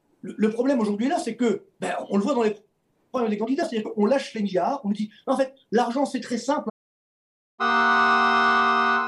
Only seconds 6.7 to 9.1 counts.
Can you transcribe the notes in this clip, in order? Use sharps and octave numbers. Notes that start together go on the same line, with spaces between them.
A#3 G4 F#5 C6 D#6 E6